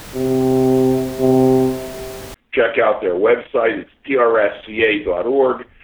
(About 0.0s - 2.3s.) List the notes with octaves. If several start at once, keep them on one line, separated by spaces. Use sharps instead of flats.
C3
C3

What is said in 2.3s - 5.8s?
Check out their website. It's trsca.org.